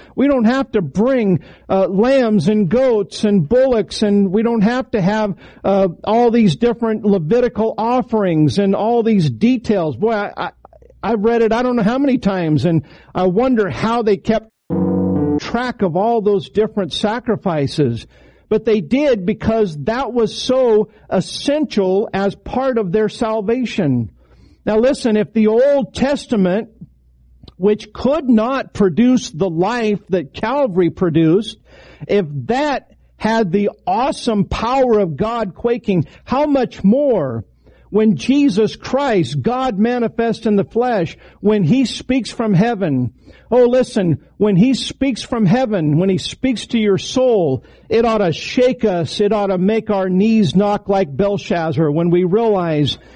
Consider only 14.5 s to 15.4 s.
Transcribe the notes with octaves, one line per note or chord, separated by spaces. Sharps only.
F#2 E3
D3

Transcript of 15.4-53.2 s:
track of all those different sacrifices. But they did because that was so essential as part of their salvation. Now listen, if the Old Testament, which could not produce the life that Calvary produced, if that had the awesome power of God quaking, how much more when Jesus Christ, God manifest in the flesh, when He speaks from heaven, oh listen, when He speaks from heaven, when He speaks to your soul, it ought to shake us, it ought to make our knees knock like Belshazzar when we realize